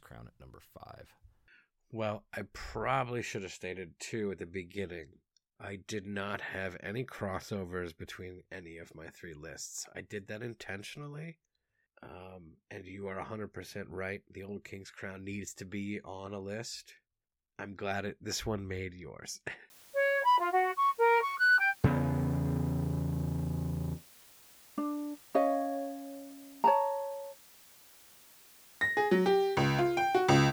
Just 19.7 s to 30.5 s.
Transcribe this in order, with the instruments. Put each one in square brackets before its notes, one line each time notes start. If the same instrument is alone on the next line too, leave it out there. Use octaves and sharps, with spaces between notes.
[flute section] C#5
B5
F4
F#4
C#6
A#4
C#6
F#6
G5
[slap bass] E2 C#3 B3
[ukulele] D4
C#4 C#5 D#5 F5
C#5 A5 A#5
[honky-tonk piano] A#6
G#4
F#3
G4
C#2
F4
G5
F#4
C#2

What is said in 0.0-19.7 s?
Crown at number five. Well, I probably should have stated too at the beginning. I did not have any crossovers between any of my three lists. I did that intentionally. Um, and you are 100% right. The Old King's Crown needs to be on a list. I'm glad it, this one made yours.